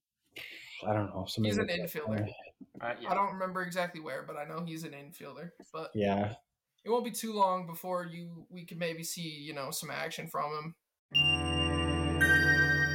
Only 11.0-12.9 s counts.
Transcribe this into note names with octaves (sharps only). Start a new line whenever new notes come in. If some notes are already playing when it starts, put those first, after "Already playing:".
E2 D3 F7
G6 A#6